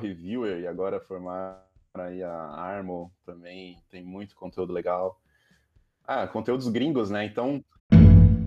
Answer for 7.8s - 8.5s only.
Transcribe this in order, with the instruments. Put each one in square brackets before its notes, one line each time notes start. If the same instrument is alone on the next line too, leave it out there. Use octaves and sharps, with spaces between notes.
[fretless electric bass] G#1 F#2 E3 A3